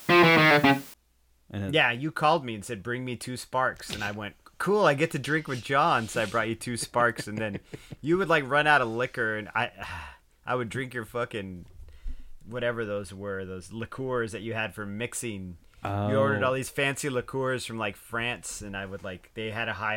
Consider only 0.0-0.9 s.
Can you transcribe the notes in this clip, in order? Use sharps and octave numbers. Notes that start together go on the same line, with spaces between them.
F3
E3
D#3
D3
C#3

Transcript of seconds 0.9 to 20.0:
And it, yeah. You called me and said, "Bring me two sparks," and I went, "Cool, I get to drink with John." So I brought you two sparks, and then you would like run out of liquor, and I, I would drink your fucking whatever those were, those liqueurs that you had for mixing. You ordered Oh. all these fancy liqueurs from like France, and I would like they had a high